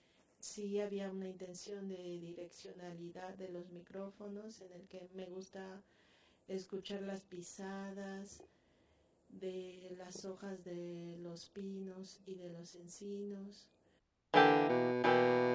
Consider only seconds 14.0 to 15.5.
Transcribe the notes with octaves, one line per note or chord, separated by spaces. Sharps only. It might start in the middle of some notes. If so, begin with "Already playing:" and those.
D3 E3 A#3 E4 G4
B2
B2 E3 A#3 E4 G4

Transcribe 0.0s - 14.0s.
Sí había una intención de direccionalidad de los micrófonos en el que me gusta escuchar las pisadas de las hojas de los pinos y de los encinos.